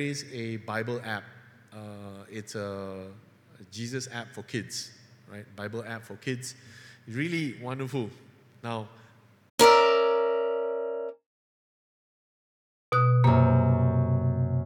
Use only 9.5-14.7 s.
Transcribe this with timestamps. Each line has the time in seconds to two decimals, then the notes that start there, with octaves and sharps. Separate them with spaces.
9.59 C#4 A#4 D5 E5
12.92 B2 D#6 F#6
13.24 F#2 C3 A#3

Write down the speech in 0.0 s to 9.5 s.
is a Bible app uh, it's a Jesus app for kids, right? Bible app for kids. Really wonderful. Now,